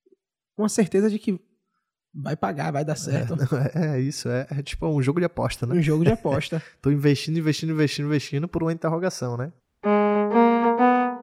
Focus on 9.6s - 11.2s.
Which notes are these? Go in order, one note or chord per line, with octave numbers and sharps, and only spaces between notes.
G#3
A#3
B3